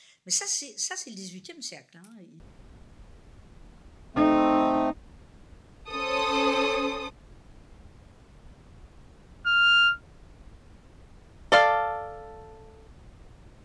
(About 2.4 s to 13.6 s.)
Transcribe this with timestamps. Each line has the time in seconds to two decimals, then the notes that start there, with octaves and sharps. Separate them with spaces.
4.16 A3 C4 D#4
5.91 C#4 A4 C5 D#6
9.47 F6
11.52 A4 D5 F5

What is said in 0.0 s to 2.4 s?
Mais ça, c'est, ça, c'est le XVIIIe siècle. Hein.